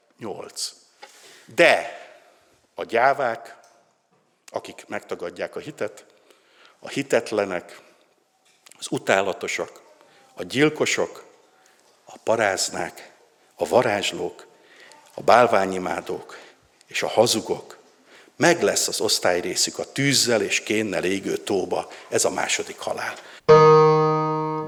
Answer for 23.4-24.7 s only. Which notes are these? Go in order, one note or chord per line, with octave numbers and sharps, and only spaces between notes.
D#3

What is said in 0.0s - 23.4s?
8. De a gyávák, akik megtagadják a hitet, a hitetlenek, az utálatosak, a gyilkosok, a paráznák, a varázslók, a bálványimádók és a hazugok, meg lesz az osztályrészük a tűzzel és kénnel égő tóba, ez a második halál.